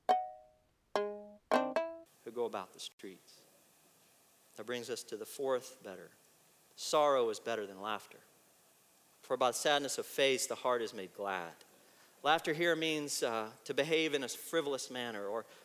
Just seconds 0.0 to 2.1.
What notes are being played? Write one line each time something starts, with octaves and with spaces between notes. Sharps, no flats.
D#5 F#5
G#3
D#3 C4 D4
E4